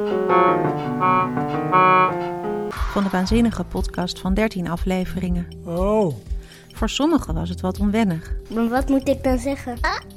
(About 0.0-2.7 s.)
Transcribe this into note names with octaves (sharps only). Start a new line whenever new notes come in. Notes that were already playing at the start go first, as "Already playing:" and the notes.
Already playing: G#3
F#3
F3 F#3
D#3
D3
B2
B2 F#3
B2
D3
D#3
F#3
F3
G#3